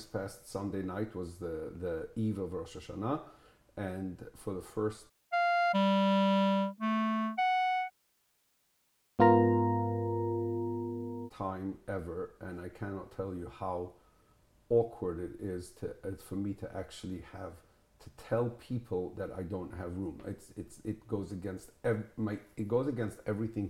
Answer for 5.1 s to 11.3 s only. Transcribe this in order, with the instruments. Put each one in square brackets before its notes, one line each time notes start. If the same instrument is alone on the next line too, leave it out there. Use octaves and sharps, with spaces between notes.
[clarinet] F5
G3
A3
F#5
[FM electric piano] G#2 B3 F4 A#4 A#5